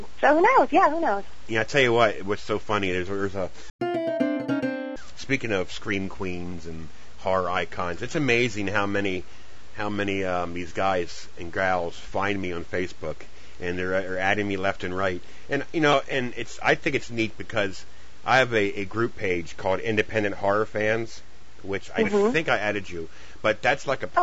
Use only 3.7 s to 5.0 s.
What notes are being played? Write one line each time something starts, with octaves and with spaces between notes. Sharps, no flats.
F4
E4
D#4
C4 D4
D4
C#4 D#4
C4 D4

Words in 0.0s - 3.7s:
so who knows? Yeah, who knows? Yeah, I tell you what, what's so funny there's there's a